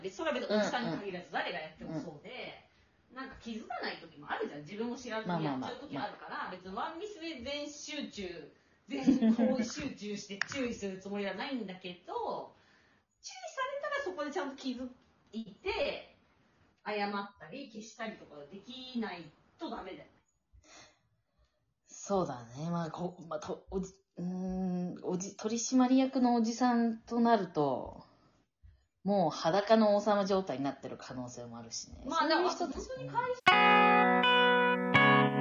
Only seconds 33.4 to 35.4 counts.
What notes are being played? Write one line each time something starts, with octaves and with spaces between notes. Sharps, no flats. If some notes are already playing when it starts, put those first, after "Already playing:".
F#4
F#3 B3 G#4
B4
C#3 G#3 B3 C#5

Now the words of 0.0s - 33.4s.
別にそれは別におじさんに限らず誰がやってもそうで、なんか気づかない時もあるじゃん。自分も知らずにやっちゃう時あるから、別にワンミスで全集中、全行集中して注意するつもりはないんだけど、注意されたらそこでちゃんと気づいて、謝ったり消したりとかできないとダメだよね。そうだね。まあ、こ、まあ、と、おじ、うーん、おじ、取締役のおじさんとなると、もう裸の王様状態になってる可能性もあるしね。まあ、だから本当に会社も